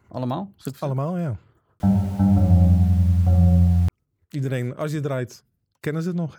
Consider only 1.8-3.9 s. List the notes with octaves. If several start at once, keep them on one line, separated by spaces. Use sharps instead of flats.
G2
G2
F2
F2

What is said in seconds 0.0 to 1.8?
Allemaal. Is het- Allemaal, ja.